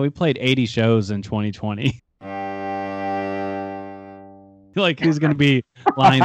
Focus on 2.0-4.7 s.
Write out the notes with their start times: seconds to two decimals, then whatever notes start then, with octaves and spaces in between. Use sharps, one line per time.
2.22 G2 G4